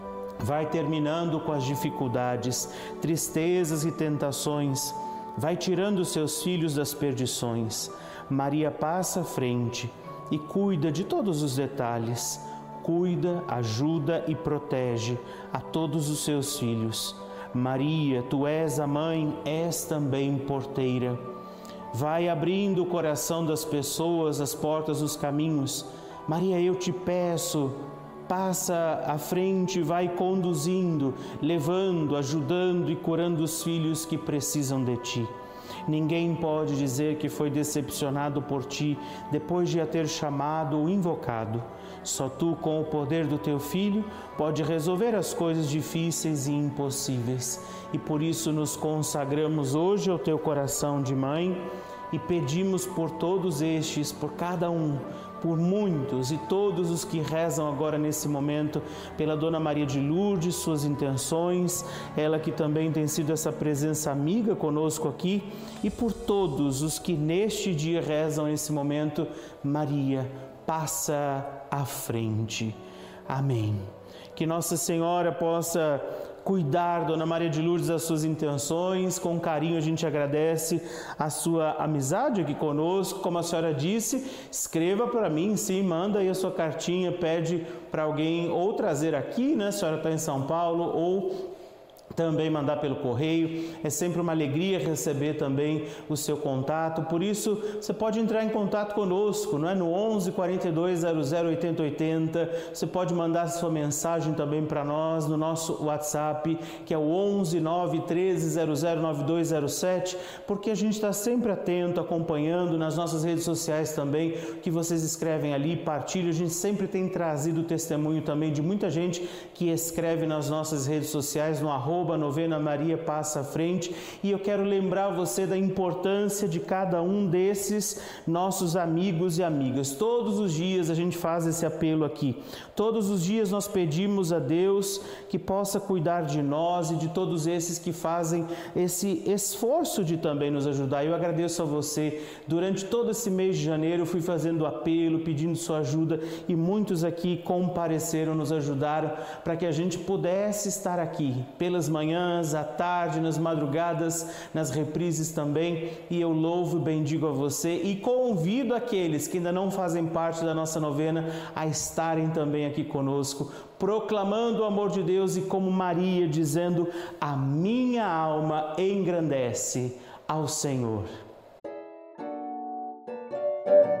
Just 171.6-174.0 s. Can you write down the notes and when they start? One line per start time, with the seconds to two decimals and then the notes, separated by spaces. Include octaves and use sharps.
171.64 E4 G#4 D#5 E5
172.18 A#3 D4 F#4 A4 F#5
173.07 A#3 B4 A5
173.31 F#4 D5 D#5 F5
173.66 G3 C4 C#4 B4 D5 F#5
173.83 A#2 D3 F#3 D5 F#5